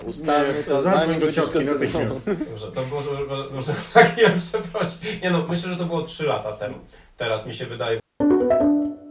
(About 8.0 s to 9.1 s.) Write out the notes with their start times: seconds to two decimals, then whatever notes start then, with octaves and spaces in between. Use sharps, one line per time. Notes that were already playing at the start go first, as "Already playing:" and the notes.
8.20 D4
8.30 F#4
8.40 B3
8.50 E5
8.60 D4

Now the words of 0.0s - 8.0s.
Ustalmy Nie, to, zanim do będziesz kontynuował. Dobrze, to było, może tak, ja przepraszam. Nie no, myślę, że to było 3 lata temu. Teraz mi się wydaje,